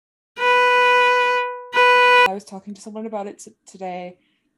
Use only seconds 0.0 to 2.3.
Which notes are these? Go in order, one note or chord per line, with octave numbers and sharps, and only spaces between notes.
B4
B4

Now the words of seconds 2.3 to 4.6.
I was talking to someone about it t- today,